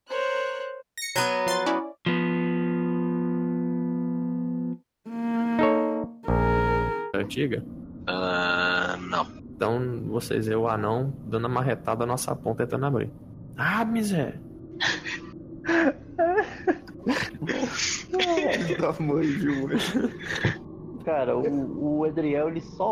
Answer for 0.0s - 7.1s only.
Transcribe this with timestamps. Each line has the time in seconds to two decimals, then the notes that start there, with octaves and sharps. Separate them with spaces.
0.10 A#4 C5 C#5 F#6
0.98 A#6 C#7
1.16 F#3 B3 G6 G#6 D#7
1.46 F3 C6 A6
1.66 C#4 E4 D5
2.06 F3 B3
5.10 A#3
5.59 D#4 A4 C#5
6.28 A#1 G#4 A#4